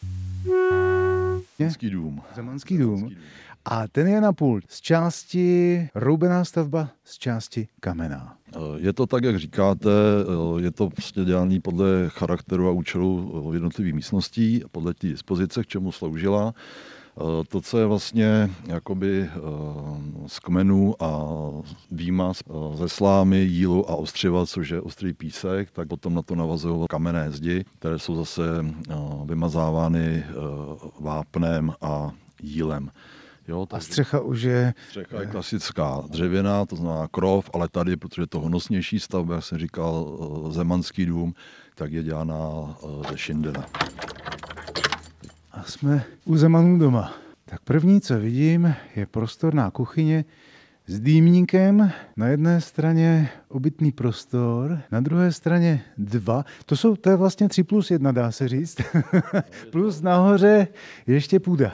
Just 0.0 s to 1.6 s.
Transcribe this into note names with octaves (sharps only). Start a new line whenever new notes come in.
F#2
F#4
F#2